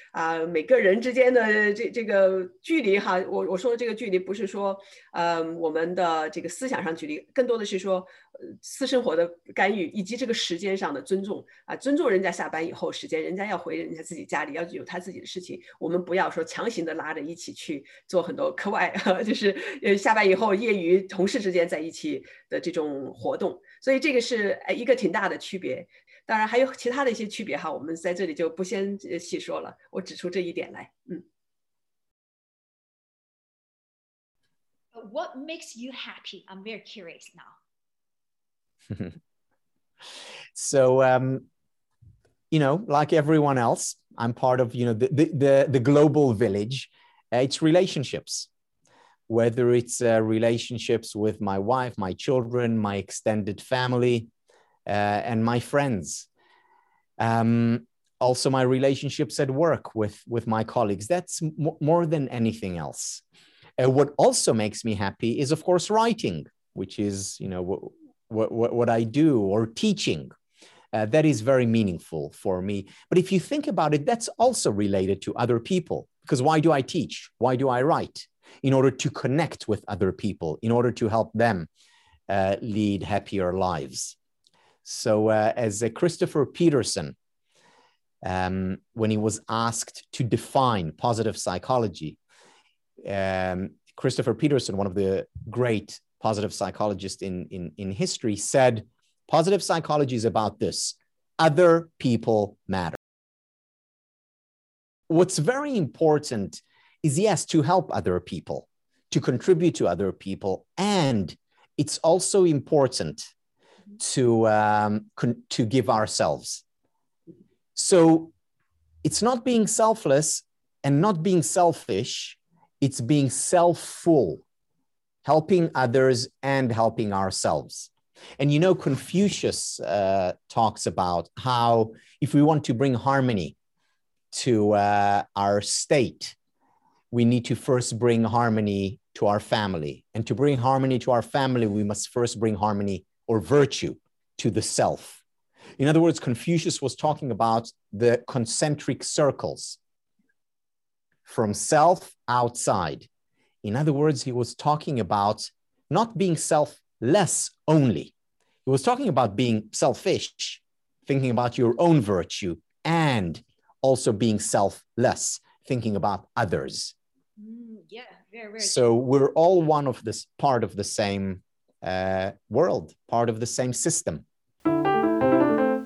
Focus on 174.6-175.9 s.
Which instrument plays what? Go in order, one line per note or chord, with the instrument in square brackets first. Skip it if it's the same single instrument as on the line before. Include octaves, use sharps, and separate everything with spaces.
[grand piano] D3 E4
G4
A3
E4
C3 C4
E4
D4
A3
C4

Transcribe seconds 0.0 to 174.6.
啊每个人之间的这这个距离哈。我我说的这个距离不是说呃我们的这个思想上距离，更多的是说呃私生活的干预以及这个时间上的尊重啊，尊重人家下班以后。时间，人家要回人家自己家里，要有他自己的事情，我们不要说强行的拉着一起去做很多课外，就是呃下班以后业余同事之间在一起的这种活动，所以这个是一个挺大的区别。当然还有其他的一些区别哈，我们在这里就不先细说了，我指出这一点来。嗯。What makes you happy? I'm very curious now. so um. You know, like everyone else, I'm part of, you know, the, the, the, the global village. Uh, it's relationships, whether it's uh, relationships with my wife, my children, my extended family, uh, and my friends. Um, also, my relationships at work with, with my colleagues. That's m- more than anything else. Uh, what also makes me happy is, of course, writing, which is, you know, what, what, what I do, or teaching uh, that is very meaningful for me. But if you think about it, that's also related to other people. Because why do I teach? Why do I write? In order to connect with other people, in order to help them uh, lead happier lives. So, uh, as Christopher Peterson, um, when he was asked to define positive psychology, um, Christopher Peterson, one of the great positive psychologists in, in, in history, said, Positive psychology is about this other people matter. What's very important is, yes, to help other people, to contribute to other people. And it's also important to, um, con- to give ourselves. So it's not being selfless and not being selfish, it's being self full, helping others and helping ourselves. And you know, Confucius uh, talks about how if we want to bring harmony to uh, our state, we need to first bring harmony to our family. And to bring harmony to our family, we must first bring harmony or virtue to the self. In other words, Confucius was talking about the concentric circles from self outside. In other words, he was talking about not being selfless only, he was talking about being selfish, thinking about your own virtue, and also being selfless, thinking about others. Mm, yeah, very, very. So we're all one of this part of the same uh, world, part of the same system.